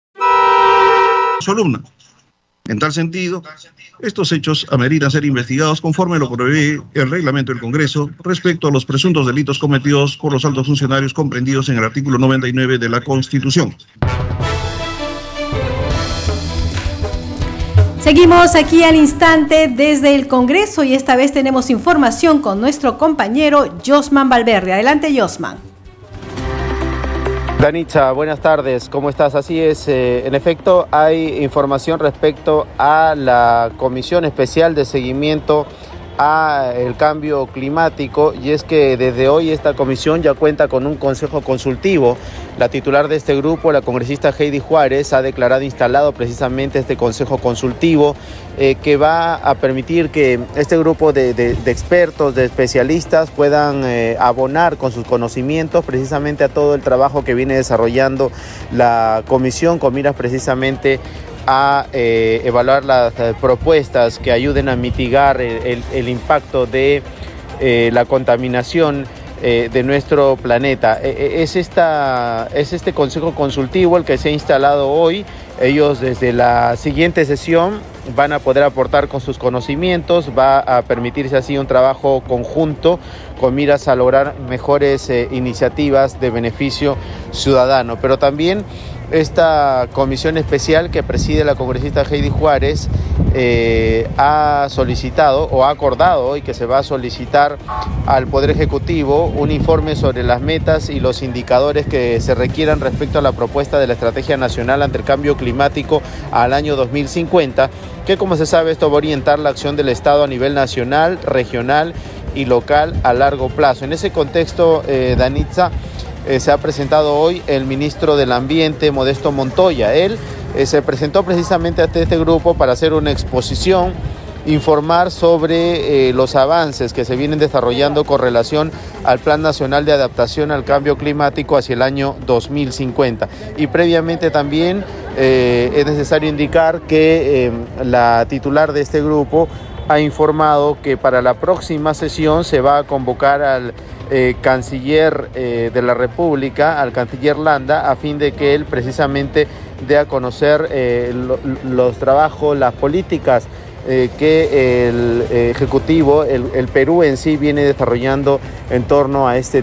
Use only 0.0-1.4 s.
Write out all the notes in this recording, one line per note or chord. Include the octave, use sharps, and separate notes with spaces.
G4 A#4 B4 E6